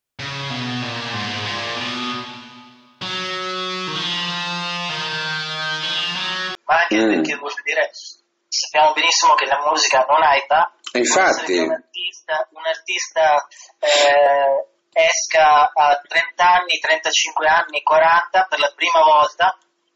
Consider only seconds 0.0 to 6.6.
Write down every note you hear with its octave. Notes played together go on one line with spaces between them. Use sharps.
C#3
B2
A#2
G#2
A#2
B2
F#3
D#3
F3
D#3
F3
F#3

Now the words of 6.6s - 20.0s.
Ma anche mm. perché voglio dire, sappiamo benissimo che la musica non ha età. Infatti. Un artista, un artista eh, esca a 30 anni, 35 anni, 40 per la prima volta